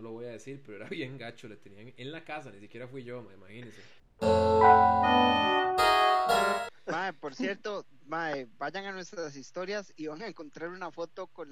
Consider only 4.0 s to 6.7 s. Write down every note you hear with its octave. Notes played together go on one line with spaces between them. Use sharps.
F2 A2 A4
F#5 G5 B5
B3 D4 D#5
F#4
D#4 E4 G#4 A#4 D#5
G3 G#3 A#4 E5 F5 G#5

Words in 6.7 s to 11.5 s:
Mae, por cierto, Mae, vayan a nuestras historias y van a encontrar una foto con